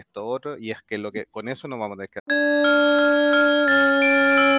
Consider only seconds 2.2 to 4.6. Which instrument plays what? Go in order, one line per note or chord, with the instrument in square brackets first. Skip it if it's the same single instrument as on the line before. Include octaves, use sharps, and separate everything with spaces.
[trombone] D4 [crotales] G#6
[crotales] F6
F6
F6
[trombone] C#4 [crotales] A6
[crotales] D7
E6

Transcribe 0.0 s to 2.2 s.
esto otro y es que lo que con eso nos vamos a tener que